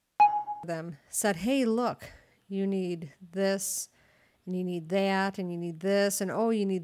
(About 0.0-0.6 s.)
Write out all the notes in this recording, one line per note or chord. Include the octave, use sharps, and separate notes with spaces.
G#5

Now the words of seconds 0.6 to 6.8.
them said, Hey, look, you need this, and you need that, and you need this, and oh, you need